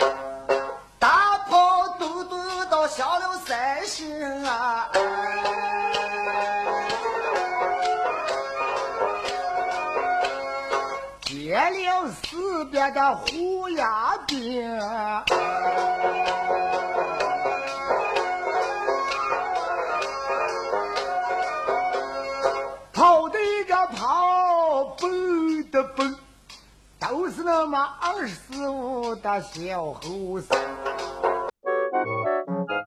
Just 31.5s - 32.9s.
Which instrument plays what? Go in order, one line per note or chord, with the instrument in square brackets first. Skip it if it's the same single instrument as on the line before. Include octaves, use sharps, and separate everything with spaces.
[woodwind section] B3 F#4 G4 A4 C#5
G#3 C4 D#4 F4 F#4 F#5
C2 A2 C#6
D4 F#4 C#5 D5 E5
C#3 F3 F#3
E2 G#2 F5 G#5 D#6 F6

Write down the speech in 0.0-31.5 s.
大炮嘟嘟到响了三声啊！点亮四边的虎牙兵。那么二十五的小后生，